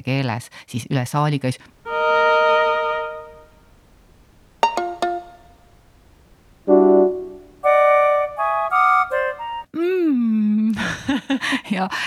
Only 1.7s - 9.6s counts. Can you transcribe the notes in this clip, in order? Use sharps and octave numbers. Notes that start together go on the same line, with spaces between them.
A#4 D#5
A#5
F4
F4
G3 D4 E4 F#4
D5 D#5 F#5 D6
E5 G#5 C#6 D#6
F#5 D6 D#6 F6
C5 D5
A#5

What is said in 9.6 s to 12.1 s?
mm. ja,